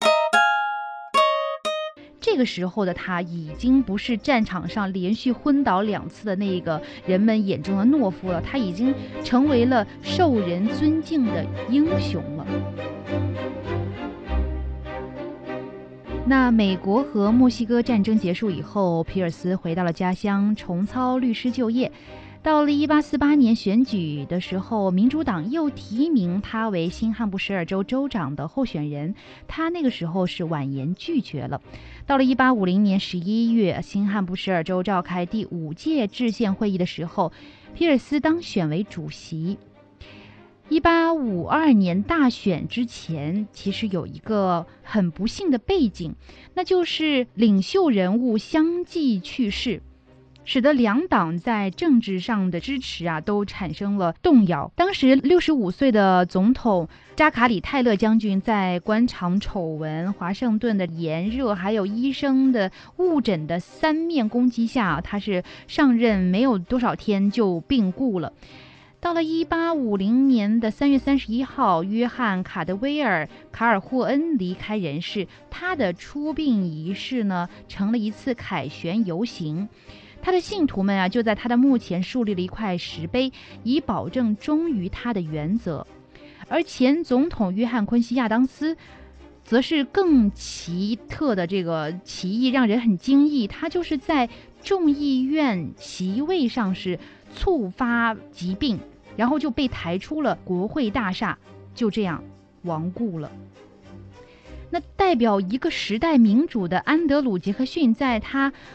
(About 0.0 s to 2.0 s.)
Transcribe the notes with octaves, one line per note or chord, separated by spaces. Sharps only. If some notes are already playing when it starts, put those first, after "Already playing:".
D#5 E5 A#5
F5 G#5
C#5 D#5
D#5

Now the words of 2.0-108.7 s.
这个时候的他已经不是战场上连续昏倒两次的那个人们眼中的懦夫了，他已经成为了受人尊敬的英雄了。那美国和墨西哥战争结束以后，皮尔斯回到了家乡，重操律师就业。到了一八四八年选举的时候，民主党又提名他为新罕布什尔州州长的候选人，他那个时候是婉言拒绝了。到了一八五零年十一月，新罕布什尔州召开第五届制宪会议的时候，皮尔斯当选为主席。一八五二年大选之前，其实有一个很不幸的背景，那就是领袖人物相继去世。使得两党在政治上的支持啊都产生了动摇。当时六十五岁的总统扎卡里泰勒将军在官场丑闻、华盛顿的炎热，还有医生的误诊的三面攻击下，他是上任没有多少天就病故了。到了一八五零年的三月三十一号，约翰卡德威尔卡尔霍恩离开人世，他的出殡仪式呢成了一次凯旋游行。他的信徒们啊，就在他的墓前树立了一块石碑，以保证忠于他的原则。而前总统约翰昆西亚当斯，则是更奇特的这个奇异，让人很惊异。他就是在众议院席位上是猝发疾病，然后就被抬出了国会大厦，就这样亡故了。那代表一个时代民主的安德鲁·杰克逊，在他